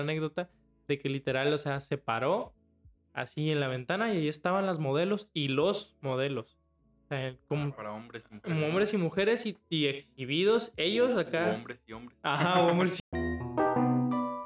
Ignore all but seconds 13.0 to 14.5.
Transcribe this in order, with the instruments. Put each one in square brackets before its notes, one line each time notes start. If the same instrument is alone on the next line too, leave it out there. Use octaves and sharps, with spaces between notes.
[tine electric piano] E2 F4 A#6
B2
[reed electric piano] D#4 G4 [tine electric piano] B4 A5
[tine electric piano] C3 C4 D#4 [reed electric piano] B3
[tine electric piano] D5 B5 D6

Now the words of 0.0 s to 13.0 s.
anécdota, de que literal, o sea, se paró así en la ventana y ahí estaban las modelos y los modelos. Como, para hombres y mujeres. Como hombres y mujeres y, exhibidos ellos acá. hombres y hombres. Ajá, hombres